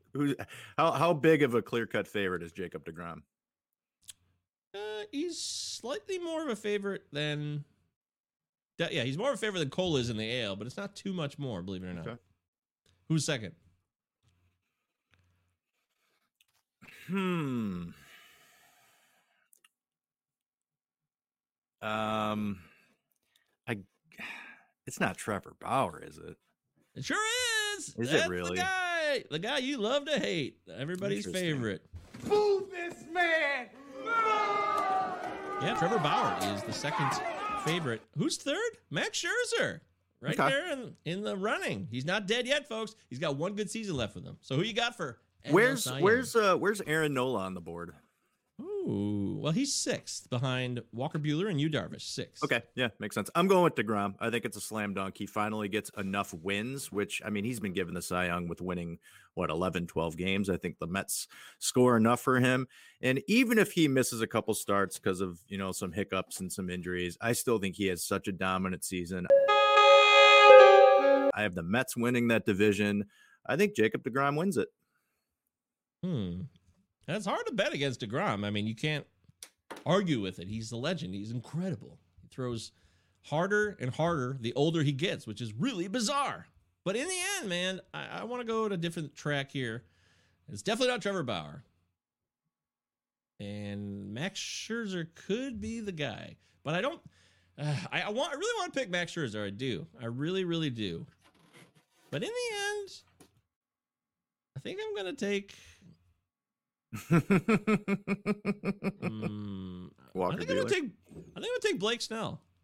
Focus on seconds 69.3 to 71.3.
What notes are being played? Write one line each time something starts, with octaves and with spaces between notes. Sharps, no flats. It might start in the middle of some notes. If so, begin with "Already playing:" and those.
Already playing: C#5
G#4
G#4
C5
G4 C#5
C#4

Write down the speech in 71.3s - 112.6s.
I have the Mets winning that division. I think Jacob Degrom wins it. Hmm. That's hard to bet against DeGrom. I mean, you can't argue with it. He's the legend. He's incredible. He throws harder and harder the older he gets, which is really bizarre. But in the end, man, I, I want to go to a different track here. It's definitely not Trevor Bauer. And Max Scherzer could be the guy. But I don't uh, I, I want I really want to pick Max Scherzer. I do. I really, really do. But in the end, I think I'm gonna take Mm, Walker I think I'm gonna take. I think I'm gonna take Blake Snell.